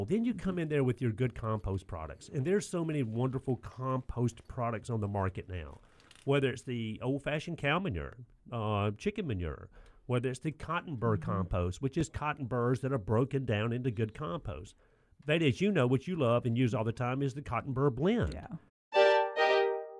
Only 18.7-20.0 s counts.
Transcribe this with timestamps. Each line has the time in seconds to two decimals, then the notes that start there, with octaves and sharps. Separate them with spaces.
18.93 G4 A#4 D5 A5
19.36 G4 A#4 D#5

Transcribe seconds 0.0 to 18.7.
Then you come in there with your good compost products, and there's so many wonderful compost products on the market now. Whether it's the old-fashioned cow manure, uh, chicken manure, whether it's the cotton burr Mm-hmm. compost, which is cotton burrs that are broken down into good compost. That is, you know, what you love and use all the time is the cotton burr blend. Yeah.